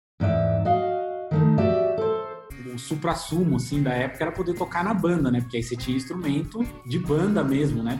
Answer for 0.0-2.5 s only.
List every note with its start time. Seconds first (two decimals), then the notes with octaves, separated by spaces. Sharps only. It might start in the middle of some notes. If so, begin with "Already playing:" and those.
0.20 E2 G#2 D5 E5
0.65 F#4 D#5 F5
1.31 D#3 A3 D#4
1.58 F#4 G4 D5 E5
1.98 A4 C5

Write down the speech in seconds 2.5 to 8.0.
o supra-sumo, assim, da época era poder tocar na banda, né? Porque aí você tinha instrumento de banda mesmo, né?